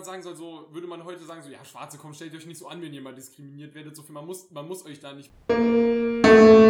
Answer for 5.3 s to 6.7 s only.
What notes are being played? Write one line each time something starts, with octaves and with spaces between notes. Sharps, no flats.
A#3
A3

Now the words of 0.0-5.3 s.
sagen sollen, so, würde man heute sagen, so, ja, Schwarze, komm, stellt euch nicht so an, wenn ihr mal diskriminiert werdet, so viel, man muss, man muss euch da nicht